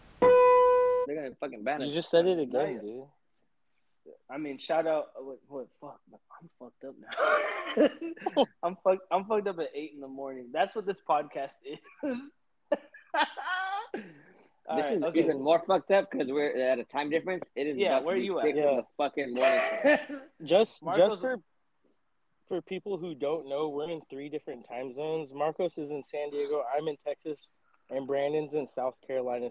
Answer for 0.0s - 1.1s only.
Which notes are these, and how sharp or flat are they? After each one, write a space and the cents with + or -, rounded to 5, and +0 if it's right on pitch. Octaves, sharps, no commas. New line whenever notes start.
B4 +15